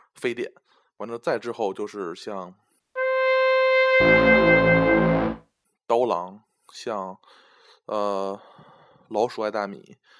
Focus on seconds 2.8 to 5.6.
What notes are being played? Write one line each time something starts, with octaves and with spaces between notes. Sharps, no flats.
C5
A1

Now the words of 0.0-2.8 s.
非典，完了再之后就是像。